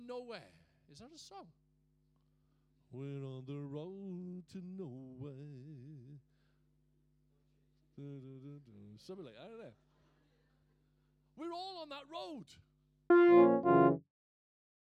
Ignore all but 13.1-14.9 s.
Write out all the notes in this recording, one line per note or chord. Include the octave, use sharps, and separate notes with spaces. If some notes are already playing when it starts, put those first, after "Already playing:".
Already playing: F4
A#2 F3 A#3 C#4
F#2 C#3 E3 F4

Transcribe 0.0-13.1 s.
nowhere. Is that a song? We're on the road to nowhere. Something like that, I don't know. We're all on that road.